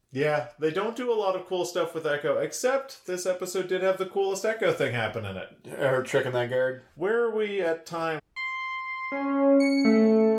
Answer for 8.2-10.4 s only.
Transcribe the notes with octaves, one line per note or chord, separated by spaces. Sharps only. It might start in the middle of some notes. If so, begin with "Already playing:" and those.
C6
C#4
C#7
A3